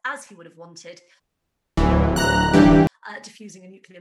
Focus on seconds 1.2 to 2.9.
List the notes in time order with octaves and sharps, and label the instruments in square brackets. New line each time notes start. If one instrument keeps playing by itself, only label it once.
[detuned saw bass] D1 [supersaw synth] E3
[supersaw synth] A#5 F#6
[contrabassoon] G2 [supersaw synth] E3 G4